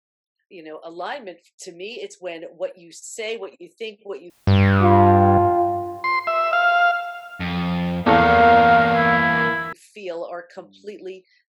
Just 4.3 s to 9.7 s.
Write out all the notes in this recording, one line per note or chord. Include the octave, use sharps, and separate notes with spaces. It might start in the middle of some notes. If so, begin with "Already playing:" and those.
G2
F4
C6
E5
F5
F2
E2 E3 A#3 A4 A#4 F5
E4